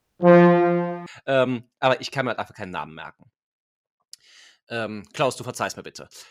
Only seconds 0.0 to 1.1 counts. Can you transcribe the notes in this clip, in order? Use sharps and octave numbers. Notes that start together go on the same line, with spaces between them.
F3